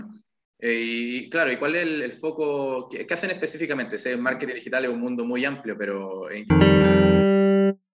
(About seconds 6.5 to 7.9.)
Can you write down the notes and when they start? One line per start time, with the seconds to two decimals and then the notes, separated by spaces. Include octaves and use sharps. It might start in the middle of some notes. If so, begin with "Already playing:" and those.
Already playing: F2 D#3
6.61 G3
6.81 F2 D#3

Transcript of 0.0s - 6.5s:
Eh, y claro, ¿y cuál es el, foco? ¿qué, hacen específicamente? Sé, marketing digital es un mundo muy amplio, pero